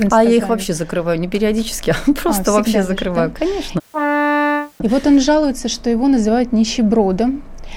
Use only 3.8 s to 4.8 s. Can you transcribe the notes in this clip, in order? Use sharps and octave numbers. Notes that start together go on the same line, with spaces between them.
D4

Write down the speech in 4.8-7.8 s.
И вот он жалуется, что его называют нищебродом,